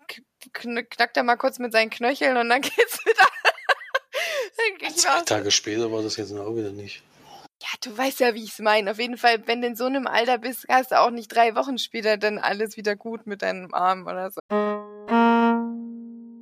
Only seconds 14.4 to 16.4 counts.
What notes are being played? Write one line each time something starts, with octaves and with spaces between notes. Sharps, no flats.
G#3
A#3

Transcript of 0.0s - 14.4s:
knackt er mal kurz mit seinen Knöcheln und dann geht's wieder. zwei Tage später war das jetzt auch wieder nicht. Ja, du weißt ja, wie ich es meine. Auf jeden Fall, wenn du in so einem Alter bist, hast du auch nicht drei Wochen später dann alles wieder gut mit deinem Arm oder so.